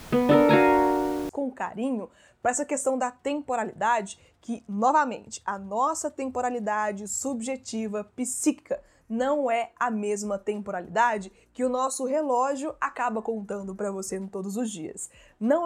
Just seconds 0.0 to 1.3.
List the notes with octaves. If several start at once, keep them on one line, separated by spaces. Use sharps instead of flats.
B3
D4 A4 A#4
F#4 F5 G#5 A#5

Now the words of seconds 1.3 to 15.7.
com carinho para essa questão da temporalidade, que novamente, a nossa temporalidade subjetiva psíquica não é a mesma temporalidade que o nosso relógio acaba contando para você todos os dias. Não